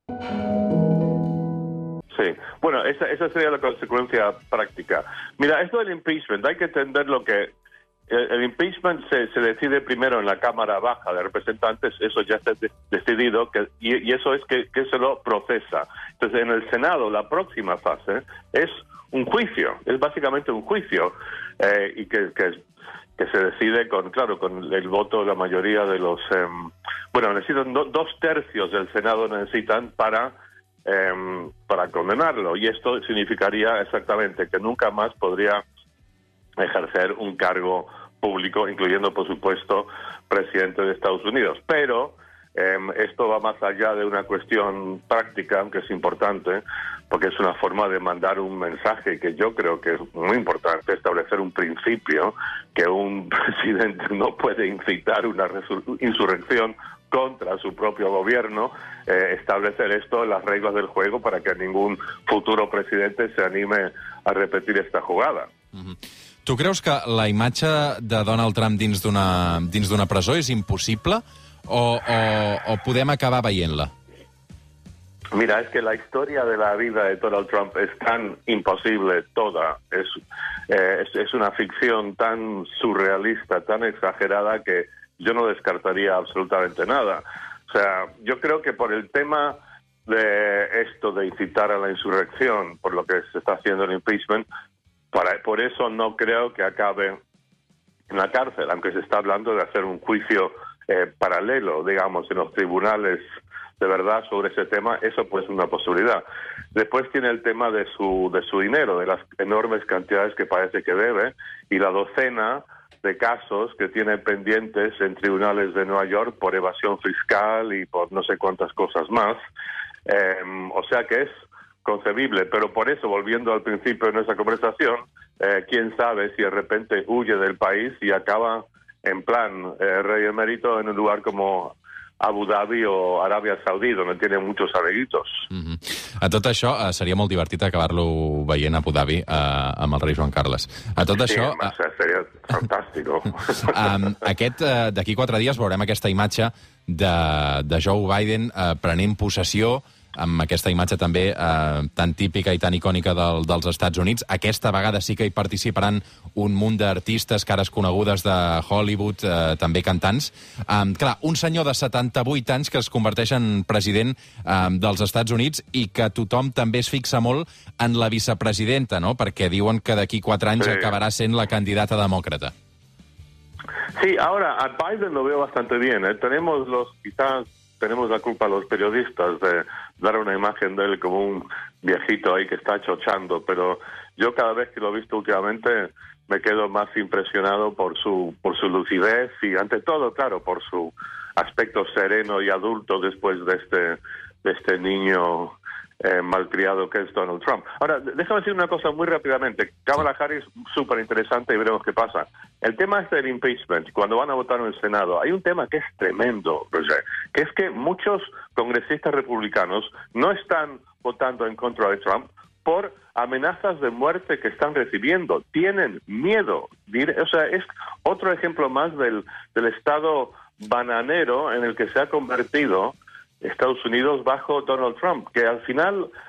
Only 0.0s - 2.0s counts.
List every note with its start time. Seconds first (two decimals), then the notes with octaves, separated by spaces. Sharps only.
0.09 B3 F#5
0.24 F#5
0.29 G#3
0.40 D#5
0.50 G#3 B4
0.70 E3 A#4
0.91 B3
1.01 B4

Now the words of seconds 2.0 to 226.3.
Sí. Bueno, esa, esa sería la consecuencia práctica. Mira, esto del impeachment, hay que entender lo que... El, impeachment se, se decide primero en la Cámara Baja de Representantes, eso ya está de- decidido, que, y, eso es que, que se lo procesa. Entonces, en el Senado, la próxima fase es un juicio, es básicamente un juicio, eh, y que, que, se decide con, claro, con el voto de la mayoría de los... em, bueno, necesitan do- dos tercios del Senado necesitan para em, para condenarlo. Y esto significaría exactamente que nunca más podría ejercer un cargo público, incluyendo, por supuesto, presidente de Estados Unidos. Pero em, esto va más allá de una cuestión práctica, aunque es importante, porque es una forma de mandar un mensaje que yo creo que es muy importante, establecer un principio que un presidente no puede incitar una insurrección contra su propio gobierno, eh, establecer esto en las reglas del juego para que ningún futuro presidente se anime a repetir esta jugada. Tu creus que la imatge de Donald Trump dins d'una presó és impossible o, o, o acabar veient-la? Mira, es que la historia de la vida de Donald Trump es tan imposible toda, es, eh, es, es una ficción tan surrealista, tan exagerada que yo no descartaría absolutamente nada. O sea, yo creo que por el tema de esto de incitar a la insurrección, por lo que se está haciendo el impeachment, para, por eso no creo que acabe en la cárcel, aunque se está hablando de hacer un juicio eh, paralelo, digamos, en los tribunales de verdad sobre ese tema, eso pues es una posibilidad. Después tiene el tema de su, de su dinero, de las enormes cantidades que parece que debe, y la docena de casos que tiene pendientes en tribunales de Nueva York por evasión fiscal y por no sé cuántas cosas más. Eh, o sea que es concebible, pero por eso, volviendo al principio de nuestra conversación, eh, quién sabe si de repente huye del país y acaba en plan eh, rey emérito en un lugar como Abu Dhabi o Arabia Saudí, donde tiene muchos amiguitos. Mm -hmm. A tot això, uh, seria molt divertit acabar-lo veient a Abu Dhabi uh, amb el rei Joan Carles. A tot sí, això... Uh, seria fantàstico. um, aquest, uh, d'aquí quatre dies veurem aquesta imatge de, de Joe Biden uh, prenent possessió amb aquesta imatge també eh, tan típica i tan icònica del, dels Estats Units. Aquesta vegada sí que hi participaran un munt d'artistes, cares conegudes de Hollywood, eh, també cantants. Eh, clar, un senyor de 78 anys que es converteix en president eh, dels Estats Units i que tothom també es fixa molt en la vicepresidenta, no? perquè diuen que d'aquí 4 anys Sí. acabarà sent la candidata demòcrata. Sí, ahora a Biden lo veo bastante bien. ¿eh? Tenemos los, quizás tenemos la culpa los periodistas de dar una imagen de él como un viejito ahí que está chochando, pero yo cada vez que lo he visto últimamente me quedo más impresionado por su por su lucidez y ante todo, claro, por su aspecto sereno y adulto después de este de este niño eh, malcriado que es Donald Trump. Ahora, déjame decir una cosa muy rápidamente. Kamala Harris, súper interesante y veremos qué pasa. El tema es del impeachment, cuando van a votar en el Senado, hay un tema que es tremendo, Roger, que es que muchos congresistas republicanos no están votando en contra de Trump por amenazas de muerte que están recibiendo. Tienen miedo. O sea, es otro ejemplo más del, del estado bananero en el que se ha convertido Estados Unidos bajo Donald Trump, que al final